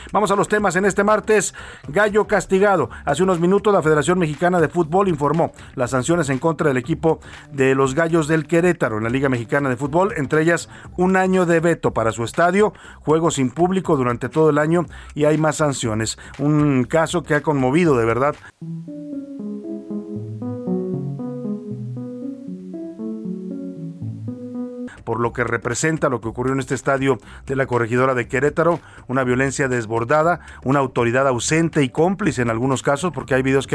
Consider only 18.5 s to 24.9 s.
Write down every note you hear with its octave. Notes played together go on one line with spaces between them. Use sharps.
E3
D4
C#4
G#3
E4
G#3
A2
B3
F#3
C#3
B3
G#3
B2
B3
C#4
F#3
E4
A3
F#3
C#4
E3
A2
B3
B3